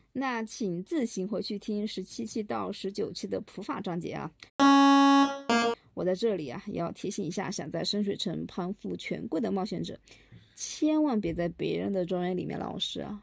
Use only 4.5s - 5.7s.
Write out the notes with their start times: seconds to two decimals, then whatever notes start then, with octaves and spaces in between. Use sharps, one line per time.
4.60 C#4
5.49 A#3